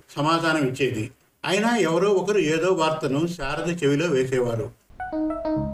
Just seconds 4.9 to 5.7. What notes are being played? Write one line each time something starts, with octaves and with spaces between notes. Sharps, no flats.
F#5
D#4
E5
D#4
C#2